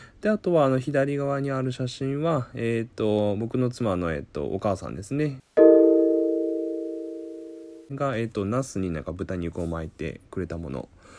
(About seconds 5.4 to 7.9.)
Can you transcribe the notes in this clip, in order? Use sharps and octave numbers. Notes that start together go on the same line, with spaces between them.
E4 G4 A4 A#4 D#5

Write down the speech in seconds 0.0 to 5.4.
で、あとは、あの、左側にある写真は、えっ、と、僕の妻の、えっ、と、お母さんですね。